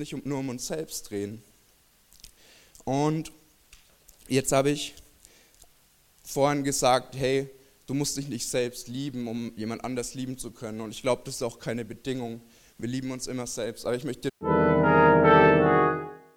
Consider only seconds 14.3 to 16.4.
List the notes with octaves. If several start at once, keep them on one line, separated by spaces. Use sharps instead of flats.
E2 C3 D#3 G3 A4 B4
G#4 A#4
G4 A4
F#4 G#4